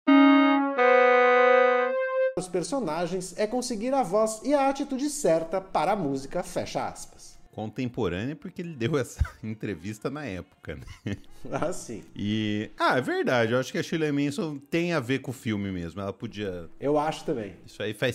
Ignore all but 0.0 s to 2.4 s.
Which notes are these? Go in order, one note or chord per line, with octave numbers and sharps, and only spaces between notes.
C#4 D#4
B3 C5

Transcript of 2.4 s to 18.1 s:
os personagens é conseguir a voz e a atitude certa para a música, fecha aspas. Contemporânea porque ele deu essa entrevista na época, né? Ah, sim. E. Ah, é verdade. Eu acho que a Shirley Manson tem a ver com o filme mesmo. Ela podia. Eu acho também. Isso aí faz